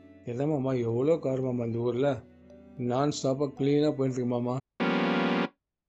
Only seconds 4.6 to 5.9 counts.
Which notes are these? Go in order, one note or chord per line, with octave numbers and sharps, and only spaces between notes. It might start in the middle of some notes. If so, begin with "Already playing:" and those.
F3 G3 A#3 B3 C#4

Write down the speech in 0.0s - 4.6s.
என்ன மாமா எவ்வளோ கார் மாமா இந்த ஊரில்? நான் ஸ்டாப்பாக க்ளீனாக போயிட்டுருக்கு மாமா.